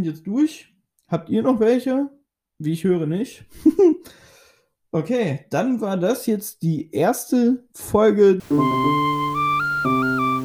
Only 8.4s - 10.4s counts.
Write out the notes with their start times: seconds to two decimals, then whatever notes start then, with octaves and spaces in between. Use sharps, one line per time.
8.50 D3
8.58 C3 C6
8.71 C3
8.84 D3
9.34 D6
9.60 F6
9.85 C3 D6
10.02 F6
10.18 D6